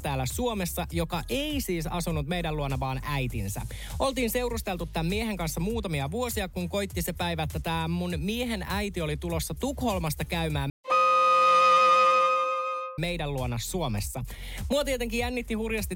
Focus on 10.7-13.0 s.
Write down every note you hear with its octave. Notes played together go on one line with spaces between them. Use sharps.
C5 D#6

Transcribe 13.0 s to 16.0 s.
meidän luona Suomessa. Mua tietenkin jännitti hurjasti